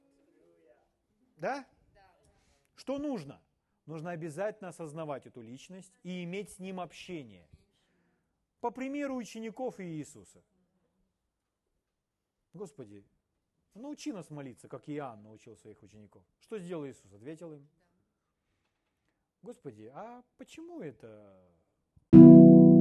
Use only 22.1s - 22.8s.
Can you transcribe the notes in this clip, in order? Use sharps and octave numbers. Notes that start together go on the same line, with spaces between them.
D#3 F#3 B3 E4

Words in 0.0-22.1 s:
Да? Что нужно? Нужно обязательно осознавать эту личность и иметь с ним общение. По примеру учеников Иисуса. Господи, научи нас молиться, как Иоанн научил своих учеников. Что сделал Иисус? Ответил им. Господи, а почему это